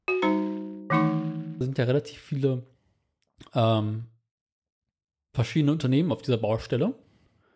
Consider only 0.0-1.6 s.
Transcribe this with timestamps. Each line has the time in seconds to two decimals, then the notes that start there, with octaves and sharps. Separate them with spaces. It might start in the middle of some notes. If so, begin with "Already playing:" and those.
0.08 F#4
0.22 G3 D#4 C5 A#5
0.90 D#3 E3 A3 D#4 C#5 C#6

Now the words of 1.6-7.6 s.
sind ja relativ viele ähm, verschiedene Unternehmen auf dieser Baustelle,